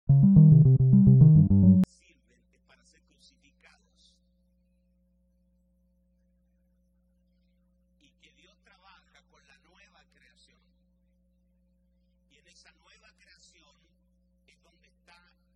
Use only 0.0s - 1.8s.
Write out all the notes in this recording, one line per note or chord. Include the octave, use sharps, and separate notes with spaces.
C#3
G3
D#3
C3
C3
C3
G3
C3
D#3
G2
G2
F#3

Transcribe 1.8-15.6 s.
sirven es para ser crucificados. Y que Dios trabaja con la nueva creación. En esa nueva creación es donde está